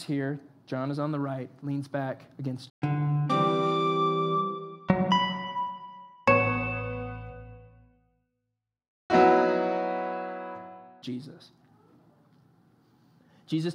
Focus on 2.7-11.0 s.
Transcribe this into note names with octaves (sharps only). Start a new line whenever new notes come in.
D3
E3 G3 C4 D6
F#3
B5
A1 B3 C#5 C#7 E7
F#3 B3 D#4 E4 F#4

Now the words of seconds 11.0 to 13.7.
Jesus. Jesus